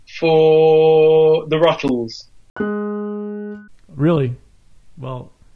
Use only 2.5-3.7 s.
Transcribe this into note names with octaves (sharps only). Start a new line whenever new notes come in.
G#3 F#6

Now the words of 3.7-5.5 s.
really? Well,